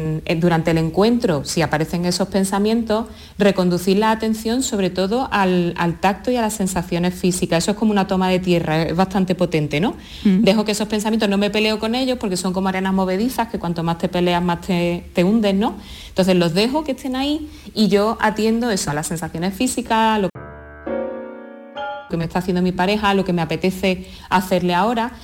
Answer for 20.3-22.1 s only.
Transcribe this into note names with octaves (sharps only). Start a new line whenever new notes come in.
D2
A#3 C4 D4 F#4 C#5
D5 G#5 F6 G7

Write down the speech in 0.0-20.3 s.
durante el encuentro, si aparecen esos pensamientos, reconducir la atención sobre todo al, tacto y a las sensaciones físicas. Eso es como una toma de tierra, es bastante potente, ¿no? Dejo que esos pensamientos, no me peleo con ellos porque son como arenas movedizas, que cuanto más te peleas, más te, te hundes, ¿no? Entonces los dejo que estén ahí y yo atiendo eso, a las sensaciones físicas, lo